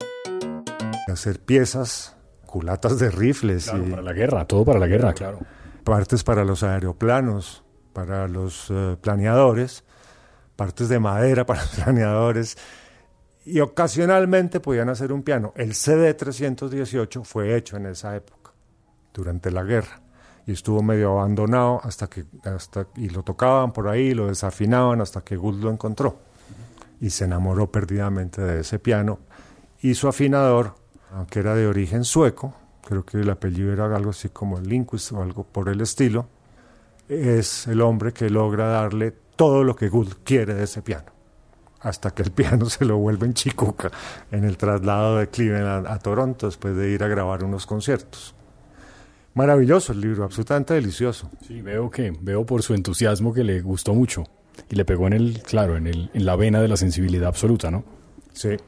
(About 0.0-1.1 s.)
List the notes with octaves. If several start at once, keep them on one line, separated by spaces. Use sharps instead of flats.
B4
F#3
D#2
D#4
A2
G5